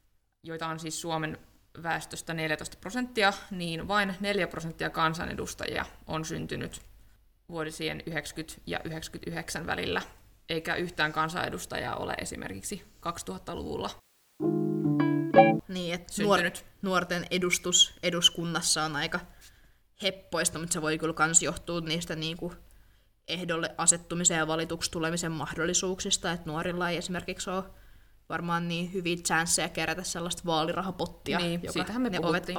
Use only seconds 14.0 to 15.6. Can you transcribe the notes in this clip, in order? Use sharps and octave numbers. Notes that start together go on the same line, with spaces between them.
D#3 G#3 F4
D3
E4
D3 E3 A3 E4 C#5 G5